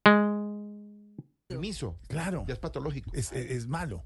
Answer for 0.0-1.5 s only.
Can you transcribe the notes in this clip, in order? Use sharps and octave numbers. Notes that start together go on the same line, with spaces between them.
G#3